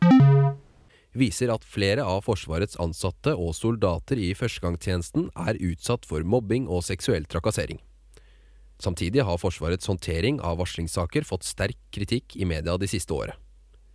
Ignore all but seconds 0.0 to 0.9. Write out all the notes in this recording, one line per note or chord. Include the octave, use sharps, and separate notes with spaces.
F3
C4
C#3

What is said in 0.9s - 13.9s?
viser at flere av Forsvarets ansatte og soldater i førstegangstjenesten er utsatt for mobbing og seksuell trakassering. Samtidig har Forsvarets håndtering av varslingssaker fått sterk kritikk i media de siste året.